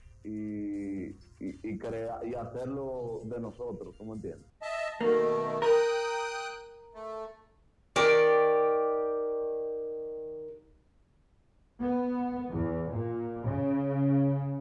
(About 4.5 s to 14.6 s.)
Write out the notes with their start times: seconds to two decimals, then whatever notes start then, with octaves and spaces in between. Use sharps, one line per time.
4.62 D#5 E5 A5
5.01 B2 D#3 A3 A#3
5.62 A#4 G5 D#6 F#6
6.95 A3
7.96 D#3 G4 D5
11.81 B3
12.50 E2
12.90 A#2
13.46 C#3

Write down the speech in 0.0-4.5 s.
y, y, y, y hacerlo de nosotros, ¿cómo entiendes?